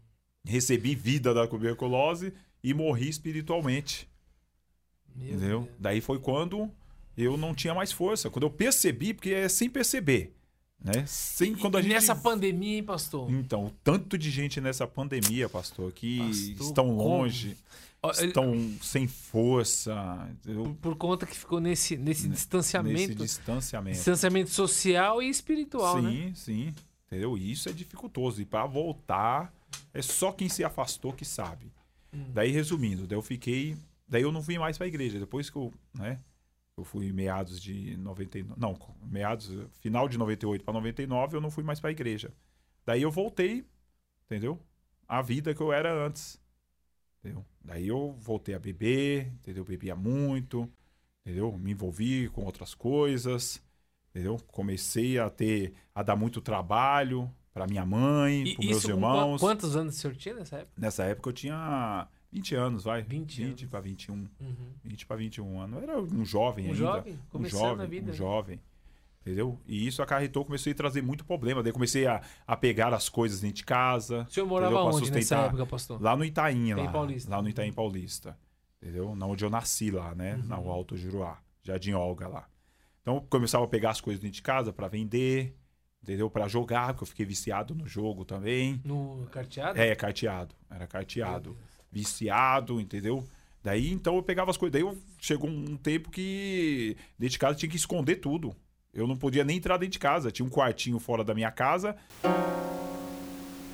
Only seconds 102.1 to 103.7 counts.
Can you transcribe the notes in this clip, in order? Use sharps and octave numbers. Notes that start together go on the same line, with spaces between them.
F3 F#3 C#4 D#4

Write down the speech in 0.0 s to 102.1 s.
Recebi vida da tuberculose e morri espiritualmente. Meu entendeu? Deus. Daí foi quando eu não tinha mais força. Quando eu percebi, porque é sem perceber, né? Sem quando a gente nessa pandemia, hein, pastor? Então, o tanto de gente nessa pandemia, pastor, que Pastor, estão como? longe, Ó, ele- estão sem força, entendeu? Por conta que ficou nesse, nesse distanciamento. Nesse distanciamento. Distanciamento social e espiritual, né? sim, sim. Entendeu? E Isso é dificultoso. E para voltar, é só quem se afastou que sabe. Hum. Daí, resumindo, daí eu fiquei. Daí eu não fui mais para a igreja. Depois que eu, né? Eu fui meados de 99. Não, meados, final de 98 para 99, eu não fui mais para a igreja. Daí eu voltei, entendeu? A vida que eu era antes. Entendeu? Daí eu voltei a beber, entendeu? Bebia muito, entendeu? Me envolvi com outras coisas, entendeu? Comecei a ter a dar muito trabalho para minha mãe, para meus irmãos. qua- quantos anos o senhor tinha nessa época? Nessa época eu tinha 20 anos, vai. 20 anos. para 21. Uhum. 20 para 21 anos. Era um jovem Um ainda. jovem, um começando jovem, a vida. Um jovem. Entendeu? E isso acarretou, comecei a trazer muito problema. Daí comecei a, a pegar as coisas dentro de casa. O senhor morava onde nessa sustentar. época, pastor? Lá no Itaim, lá. Paulista. Lá no Itaim Paulista. Entendeu? Na onde eu nasci lá, né? Na Uhum. Rua Alto Juruá. Jardim Olga lá. Então eu começava a pegar as coisas dentro de casa para vender, entendeu? Para jogar, porque eu fiquei viciado no jogo também. No carteado? É, carteado. Era carteado. Viciado, entendeu? Daí então eu pegava as coisas. Daí eu, chegou um tempo que dentro de casa tinha que esconder tudo. Eu não podia nem entrar dentro de casa. Tinha um quartinho fora da minha casa.